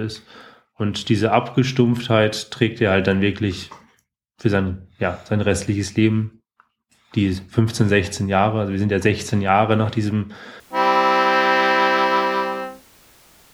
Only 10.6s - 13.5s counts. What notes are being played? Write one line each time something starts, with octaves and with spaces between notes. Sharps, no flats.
G3 C4 E4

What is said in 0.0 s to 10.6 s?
ist. Und diese Abgestumpftheit trägt er halt dann wirklich für sein, ja, sein restliches Leben, die 15, 16 Jahre, also wir sind ja 16 Jahre nach diesem,